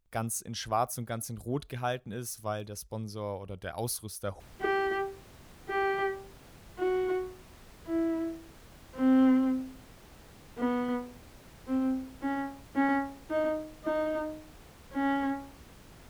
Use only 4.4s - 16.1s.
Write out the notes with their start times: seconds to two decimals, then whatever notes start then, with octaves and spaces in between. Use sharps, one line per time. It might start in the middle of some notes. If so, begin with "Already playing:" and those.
4.61 G4
5.69 G4
6.79 F#4
7.86 E4
8.96 C4
10.59 B3
11.67 C4
12.22 C#4
12.75 C#4
13.30 D#4
13.84 D#4
14.93 C#4